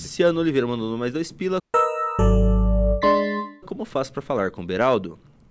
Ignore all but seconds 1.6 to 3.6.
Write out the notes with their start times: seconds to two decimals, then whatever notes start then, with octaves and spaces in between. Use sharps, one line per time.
1.74 A#4 B4 D#5 A#5 E6
2.19 G#1 F#3 A4 D5
3.02 G#3 D4 C6 A6 B6